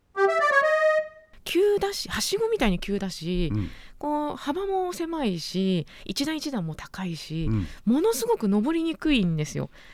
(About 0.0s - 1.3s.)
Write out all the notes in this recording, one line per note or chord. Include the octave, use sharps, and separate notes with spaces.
G4
E5
D5
C#5
D#5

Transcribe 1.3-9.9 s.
急だしはしごみたいに急だし、うん。こう幅も狭いし一段一段も高いし、うん。ものすごく登りにくいんですよ。